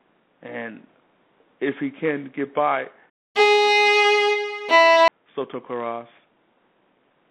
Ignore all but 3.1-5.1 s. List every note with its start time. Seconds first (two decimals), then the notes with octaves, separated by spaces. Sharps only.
3.36 G#4
4.69 E4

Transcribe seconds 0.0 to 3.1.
And if he can get by